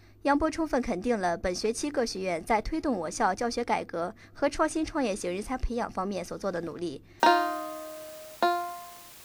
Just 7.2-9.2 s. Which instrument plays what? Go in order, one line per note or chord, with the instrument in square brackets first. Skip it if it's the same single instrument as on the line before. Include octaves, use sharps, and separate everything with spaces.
[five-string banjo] D#4 F4
F4